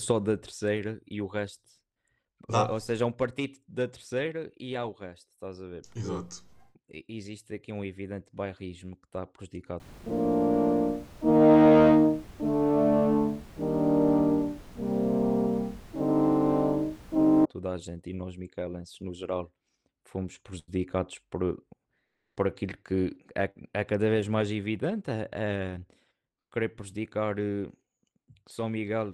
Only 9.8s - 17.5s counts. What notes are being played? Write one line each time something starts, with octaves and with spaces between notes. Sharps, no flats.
A2 F3 A#3 D4
D#3 A#3 D#4
D3 A3 D4
D#3 G3 A#3 D4
C3 G3 A#3
D3 G3 C4 D#4
D3 G3 C4 D#4